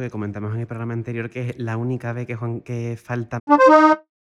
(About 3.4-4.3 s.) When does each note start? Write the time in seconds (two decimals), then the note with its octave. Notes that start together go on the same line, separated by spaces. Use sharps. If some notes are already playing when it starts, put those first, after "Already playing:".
3.49 D4
3.59 C5
3.68 D#4